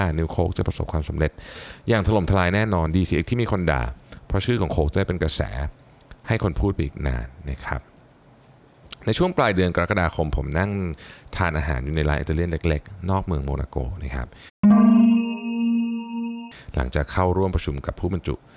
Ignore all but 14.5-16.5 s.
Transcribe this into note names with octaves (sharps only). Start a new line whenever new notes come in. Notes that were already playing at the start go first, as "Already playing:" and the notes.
G#3
A#3